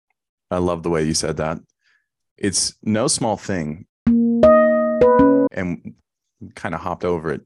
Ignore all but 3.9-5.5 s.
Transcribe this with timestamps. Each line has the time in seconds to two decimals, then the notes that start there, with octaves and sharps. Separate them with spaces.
4.07 A#3
4.43 D#5
5.01 B4
5.19 C#4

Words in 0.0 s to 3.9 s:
I love the way you said that. It's no small thing.